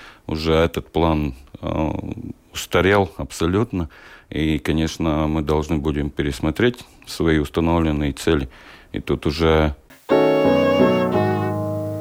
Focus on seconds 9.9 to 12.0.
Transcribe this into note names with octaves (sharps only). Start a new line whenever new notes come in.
D#3 A3 C#4 F#4 A4 C#5
F#2 D#3 G#3 B3 D#4
B2 F#3 A3 D#4 A4
G#2 D#3 G#3 F#4